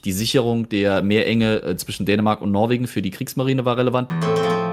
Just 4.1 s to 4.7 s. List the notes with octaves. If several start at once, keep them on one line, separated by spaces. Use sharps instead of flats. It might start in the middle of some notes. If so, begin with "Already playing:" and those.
Already playing: E2
A2 C4
C4
F3
C4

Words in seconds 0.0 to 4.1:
Die Sicherung der Meerenge äh, zwischen Dänemark und Norwegen für die Kriegsmarine war relevant.